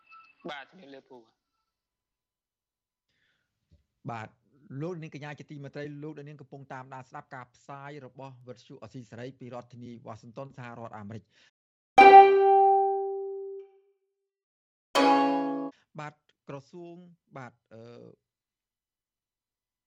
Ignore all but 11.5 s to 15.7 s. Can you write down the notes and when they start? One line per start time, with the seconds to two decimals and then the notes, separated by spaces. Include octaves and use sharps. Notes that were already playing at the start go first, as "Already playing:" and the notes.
11.98 G4 G5
14.95 C#3 E3 C#4 C#5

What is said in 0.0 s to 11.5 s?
បាទជំរាបលាពូបាទលោកនាងកញ្ញាជាទីមេត្រីលោកនាងកំពុងតាមដានស្ដាប់ការផ្សាយរបស់វិទ្យុអស៊ីសេរីពីរដ្ឋធានីវ៉ាស៊ីនតោនសហរដ្ឋអាមេរិក